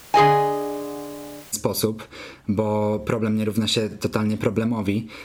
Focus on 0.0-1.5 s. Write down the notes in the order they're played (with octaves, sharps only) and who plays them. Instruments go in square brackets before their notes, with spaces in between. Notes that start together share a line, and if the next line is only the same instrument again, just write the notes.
[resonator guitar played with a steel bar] D3 G#4 D#5 G#5